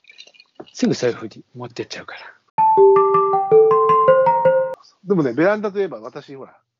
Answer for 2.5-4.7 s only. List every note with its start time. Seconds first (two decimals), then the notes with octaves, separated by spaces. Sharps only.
2.58 A5
2.77 G4
2.96 D6
3.14 D6
3.33 G5
3.52 A4
3.71 C6
3.89 C6
4.08 C5
4.26 A#5
4.45 C5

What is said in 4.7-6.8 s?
でもね、ベランダといえば、私、ほら、